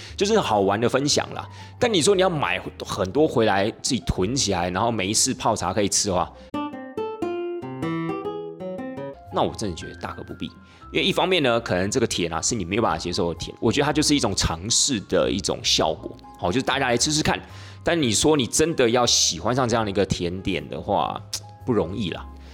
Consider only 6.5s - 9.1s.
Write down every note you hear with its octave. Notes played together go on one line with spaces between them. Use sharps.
D4
C4
A4
F4
C3
E3
G4
G#4
F#3
C4
C#3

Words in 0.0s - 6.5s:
就是好玩的分享啦。但你说你要买很多回来自己囤起来，然后没事泡茶可以吃的话，